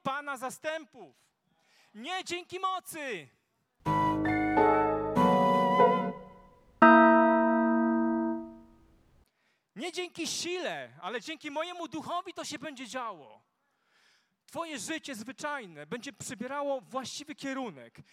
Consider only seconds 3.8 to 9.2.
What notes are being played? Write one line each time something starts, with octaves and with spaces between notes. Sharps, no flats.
G#1 B5
F#5 A6 C7
G#4 A4 C#5 D#5 G#5 A5
F#3 G3 A#3 B3 B5
A4 B4 F5
A#3 E4 E5 A#5 D#6 G6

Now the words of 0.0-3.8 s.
Pana zastępów. Nie dzięki mocy,